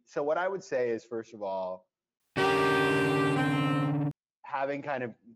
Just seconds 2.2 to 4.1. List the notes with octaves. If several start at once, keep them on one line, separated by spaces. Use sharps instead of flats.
D3 C#4 G4 A#4
C4